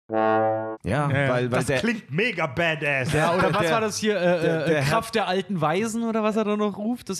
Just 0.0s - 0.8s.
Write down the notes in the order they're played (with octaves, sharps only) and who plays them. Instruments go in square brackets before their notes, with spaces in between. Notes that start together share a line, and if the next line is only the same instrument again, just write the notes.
[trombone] A2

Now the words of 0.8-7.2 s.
Ja, Ja, weil, weil Das der, klingt mega badass. Ja, oder was der- war das hier? Äh, der- äh, der Kraft der alten Weisen oder was er da noch ruft, das